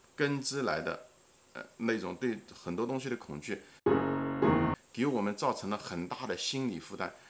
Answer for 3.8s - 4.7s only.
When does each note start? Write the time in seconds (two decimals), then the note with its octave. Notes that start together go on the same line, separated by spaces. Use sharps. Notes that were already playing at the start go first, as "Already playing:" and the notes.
3.86 F#1 F#2 C#3 G#4
4.42 F#1 E2 D#3 G#4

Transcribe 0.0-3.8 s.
根植来的，呃，那种对很多东西的恐惧，